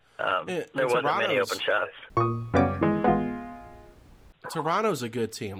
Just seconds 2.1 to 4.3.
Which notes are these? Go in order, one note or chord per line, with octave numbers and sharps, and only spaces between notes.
A#2 C#6 D#6
F#2 C#3 G3 B3 C#4 D6
E3 G#3
A1 G#3 B3 F4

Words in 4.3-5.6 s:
Toronto's a good team.